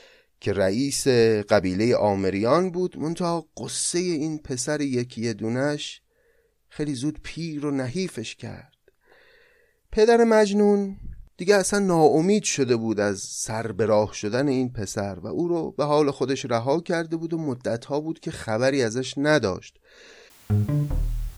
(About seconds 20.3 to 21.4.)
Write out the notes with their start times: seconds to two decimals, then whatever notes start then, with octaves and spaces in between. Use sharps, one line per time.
20.50 G#2
20.69 D3
20.90 D#1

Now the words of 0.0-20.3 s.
که رئیس قبیله آمریان بود منتها قصه این پسر یکی دونش خیلی زود پیر و نحیفش کرد. پدر مجنون دیگه اصلا ناامید شده بود از سر به راه شدن این پسر و او رو به حال خودش رها کرده بود و مدتها بود که خبری ازش نداشت.